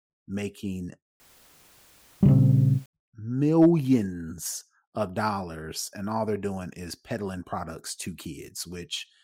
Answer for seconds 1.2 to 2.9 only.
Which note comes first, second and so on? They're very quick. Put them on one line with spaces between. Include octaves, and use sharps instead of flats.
G3 C#3 C4 A#2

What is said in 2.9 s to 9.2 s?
millions of dollars, and all they're doing is peddling products to kids, which